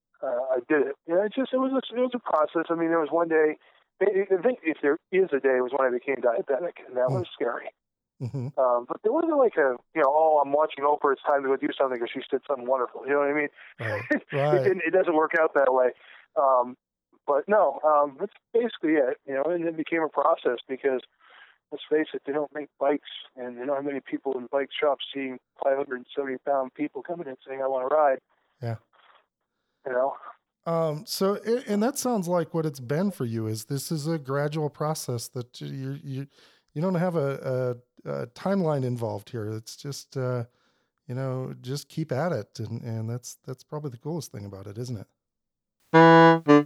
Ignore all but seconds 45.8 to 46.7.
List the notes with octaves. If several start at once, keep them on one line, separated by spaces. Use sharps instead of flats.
E3
D3